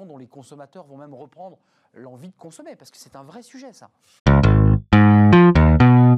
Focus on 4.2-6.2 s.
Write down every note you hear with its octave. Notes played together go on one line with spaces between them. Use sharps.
C#2
G#1
G#2
F3
D#2
B2